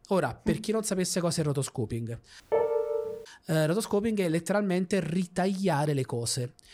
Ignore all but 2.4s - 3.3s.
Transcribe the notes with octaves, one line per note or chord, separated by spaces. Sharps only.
A4 A#4 D5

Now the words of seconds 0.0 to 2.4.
Ora, per chi non sapesse cosa è rotoscoping,